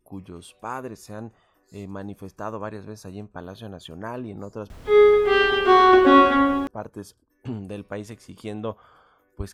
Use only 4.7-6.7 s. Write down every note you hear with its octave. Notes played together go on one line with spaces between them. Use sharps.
G#4
G4
F#4
C#4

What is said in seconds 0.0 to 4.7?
cuyos padres se han eh, manifestado varias veces allí en Palacio Nacional y en otras